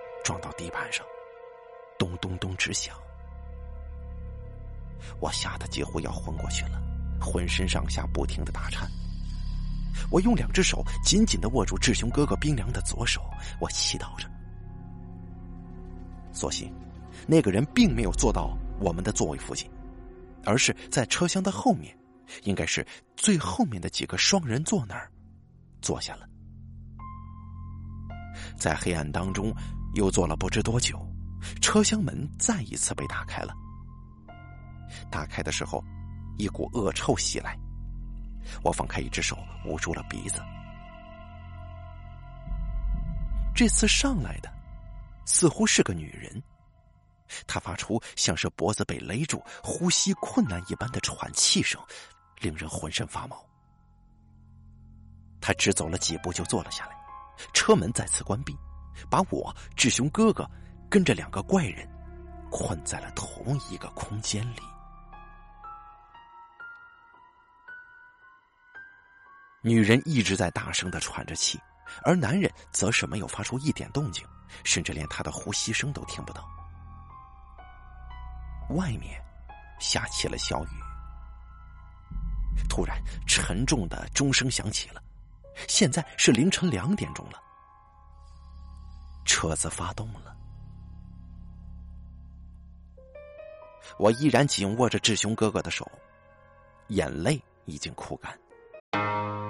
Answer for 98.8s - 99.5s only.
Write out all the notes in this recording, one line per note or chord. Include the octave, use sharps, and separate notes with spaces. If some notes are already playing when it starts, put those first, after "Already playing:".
G#2